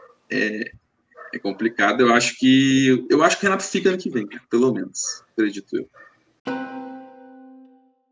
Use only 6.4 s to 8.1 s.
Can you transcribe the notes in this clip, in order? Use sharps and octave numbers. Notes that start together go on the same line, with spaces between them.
C4 B4 A#5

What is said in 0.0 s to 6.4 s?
é, é complicado. Eu acho que eu acho que o Renato fica ano que vem, pelo menos, acredito eu.